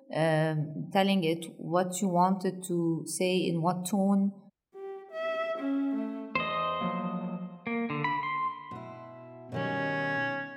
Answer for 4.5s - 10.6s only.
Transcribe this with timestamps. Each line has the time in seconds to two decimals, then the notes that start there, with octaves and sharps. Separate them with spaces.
4.75 G4
5.12 E5
5.59 C#4
5.95 A3
6.35 E2 C5 D#5
6.81 F3 F#3 A#3
7.67 A#3
7.90 D3
8.04 B5
8.23 C6
8.71 B2 E4
9.52 B2 D#3 G3 C#4